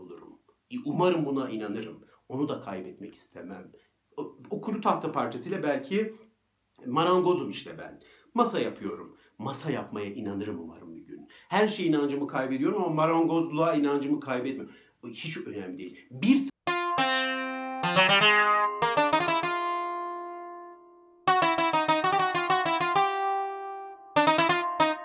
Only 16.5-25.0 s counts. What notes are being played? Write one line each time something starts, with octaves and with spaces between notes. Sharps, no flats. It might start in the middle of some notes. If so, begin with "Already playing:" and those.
F4
C4
F3
F#3
G3
G#3
A#3
D4
D#4
F4
E4
F4
F#4
E4
E4
D#4
D#4
F#4
G4
F#4
F4
F#4
E4
F4
G4
D4
D#4
E4
F4
D#4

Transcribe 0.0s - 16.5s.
olurum. Umarım buna inanırım. Onu da kaybetmek istemem. O, kuru tahta parçasıyla belki marangozum işte ben. Masa yapıyorum. Masa yapmaya inanırım umarım bir gün. Her şey inancımı kaybediyorum ama marangozluğa inancımı kaybetmiyorum. Hiç önemli değil. Bir